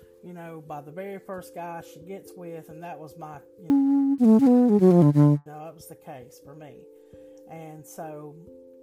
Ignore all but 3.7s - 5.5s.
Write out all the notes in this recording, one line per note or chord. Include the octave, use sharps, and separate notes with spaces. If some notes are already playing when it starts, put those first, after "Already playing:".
Already playing: C#4
B3
A3
C#4
B3
G#3
F#3
F3
D3
D3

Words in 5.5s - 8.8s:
know, that was the case for me. And so